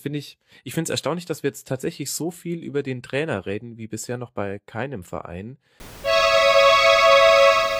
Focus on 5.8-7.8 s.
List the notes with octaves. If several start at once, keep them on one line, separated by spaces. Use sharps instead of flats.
C#5 E5 C#6 D#6